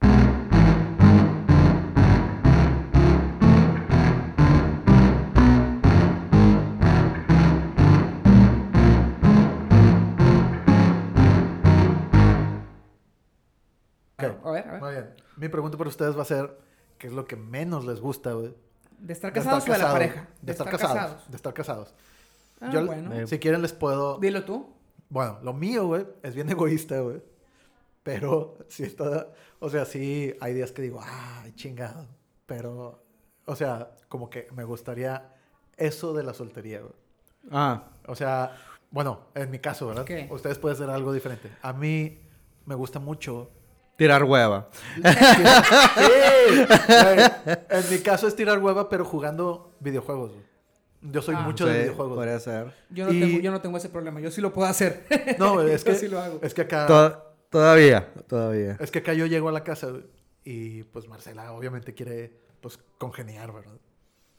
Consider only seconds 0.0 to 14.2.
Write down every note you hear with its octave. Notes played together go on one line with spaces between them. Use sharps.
C2 B2 G#3
G#1 G#2 E3
G2 D#3 G#3
F1 F2 D3
G#1 F#2 C#3
C#2 C3 E3
C#2 C#3 F3
F2 C3 E3 A3
F1 E2 B2
F1 D#2 D3
C2 C3 D#3 G3
B1 B2 G3 B3
G1 F2 C#3
G#1 G#2 D#3 G#3
F#1 E2 B2
C#2 C#3 E3
G1 F2 D3
C2 A#2 G3 A#3
C2 A#2 F3
E2 C#3 F3 G#3
A1 G#2 F3 A#3
E1 D2 C3 F3
G#2 F3 G#3 C#4
G1 F2 C3
F#2 D#3 F#3
G#1 G#2 D#3